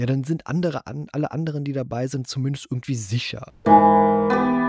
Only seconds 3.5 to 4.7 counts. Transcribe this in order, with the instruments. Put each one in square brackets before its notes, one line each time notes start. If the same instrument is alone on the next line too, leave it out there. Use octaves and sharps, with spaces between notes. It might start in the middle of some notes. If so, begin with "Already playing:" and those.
[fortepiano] G#2 [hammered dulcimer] E3 [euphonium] A#4
[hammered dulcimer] B3 G4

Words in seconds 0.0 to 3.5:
dann sind andere an, alle anderen, die dabei sind, zumindest irgendwie sicher.